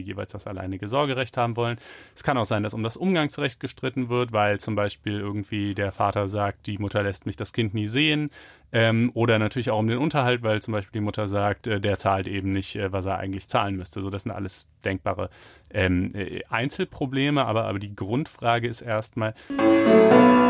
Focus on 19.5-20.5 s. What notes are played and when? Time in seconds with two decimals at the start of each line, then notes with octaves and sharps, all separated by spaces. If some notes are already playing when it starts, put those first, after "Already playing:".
Already playing: C#4
19.59 A2
19.85 F#3 A3
20.11 B1 B3